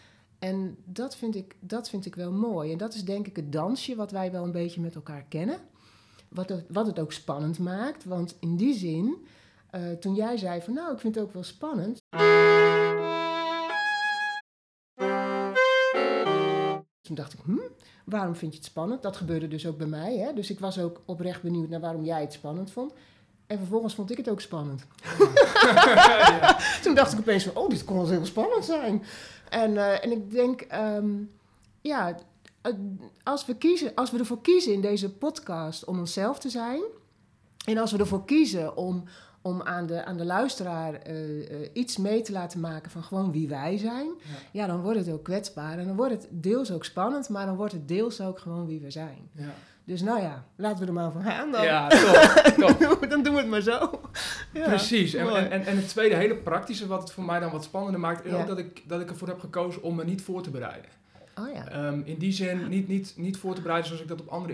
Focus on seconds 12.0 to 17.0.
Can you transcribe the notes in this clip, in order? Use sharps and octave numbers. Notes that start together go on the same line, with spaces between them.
E3 G#4
E4
G#5
G3 C4 G4
C5
A3 A#3 C4 C#4 F#4 A4
D#3 F#3 G4